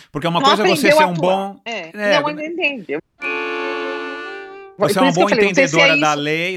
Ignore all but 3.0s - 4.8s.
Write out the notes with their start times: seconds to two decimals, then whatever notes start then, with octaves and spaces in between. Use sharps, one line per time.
3.22 C#4 D4 F4 A4 C#5 D7 D#7
4.25 G4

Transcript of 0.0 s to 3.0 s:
Porque uma não coisa é você ser um bom. É, É, não, eu entendi. Eu-